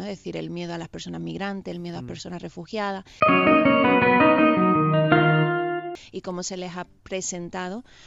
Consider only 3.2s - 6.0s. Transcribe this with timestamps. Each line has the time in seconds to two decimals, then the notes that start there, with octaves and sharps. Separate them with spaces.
3.22 D#5
3.28 F#3 C#4 C#5
3.46 A#3 D#4 D#5
3.65 A#3 C#4 C#5
3.84 F#3 B3 B4
4.02 F#3 B3 B4
4.20 C#4 D#4 D#5
4.38 A#3 D#4 D#5
4.57 F#3
4.75 D#3
4.94 D#4
5.12 D#3 F4 F5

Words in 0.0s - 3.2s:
Es decir, el miedo a las personas migrantes, el miedo a las personas refugiadas